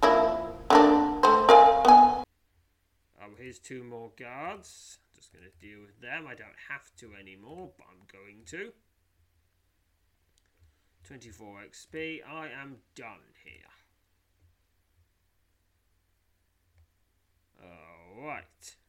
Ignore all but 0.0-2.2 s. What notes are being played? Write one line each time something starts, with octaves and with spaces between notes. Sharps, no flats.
F3 A#3 E4
D3 A#3 D4
A3 C5
A#4 F5 G#5
B3 G#5